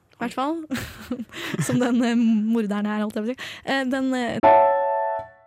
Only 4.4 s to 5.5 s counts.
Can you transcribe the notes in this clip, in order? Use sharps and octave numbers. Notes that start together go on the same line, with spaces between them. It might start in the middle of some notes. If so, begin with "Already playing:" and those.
C#5 E5 F#5 A5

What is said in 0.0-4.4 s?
i hvert fall. Som den eh, morderen her, holdt jeg på å si. Eh, den eh,